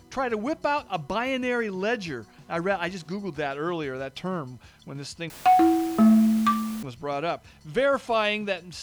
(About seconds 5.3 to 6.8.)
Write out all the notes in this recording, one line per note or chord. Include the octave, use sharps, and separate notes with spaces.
F#5
E4
A3
D6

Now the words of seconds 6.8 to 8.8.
was brought up, verifying that,